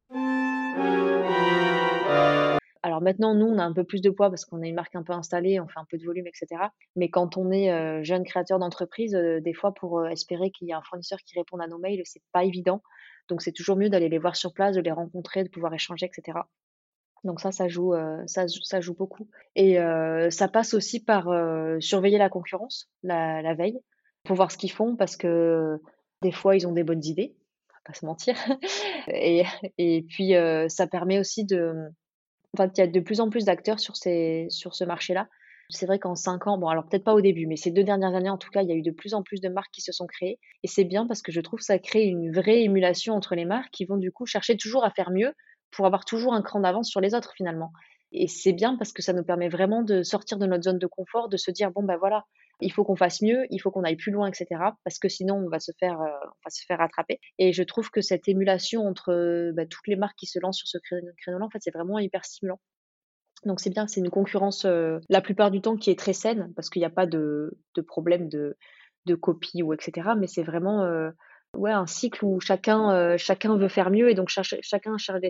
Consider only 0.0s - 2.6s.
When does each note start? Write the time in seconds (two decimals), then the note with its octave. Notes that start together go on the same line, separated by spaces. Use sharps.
0.14 C4 A5
0.75 F#3 C#4 G4 A#4 G#5
1.24 E3 F3 F#4 G5 A#5 B5
2.05 D3 F#4 B4 D5 D#5 F5